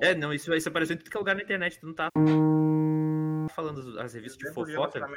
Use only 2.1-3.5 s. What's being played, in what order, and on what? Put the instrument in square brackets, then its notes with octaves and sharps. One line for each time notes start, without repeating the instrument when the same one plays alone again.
[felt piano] D#3